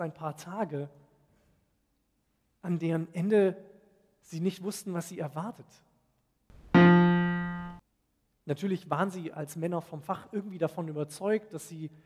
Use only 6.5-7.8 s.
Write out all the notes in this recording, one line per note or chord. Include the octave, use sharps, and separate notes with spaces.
F3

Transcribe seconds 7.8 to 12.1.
Natürlich waren sie als Männer vom Fach irgendwie davon überzeugt, dass sie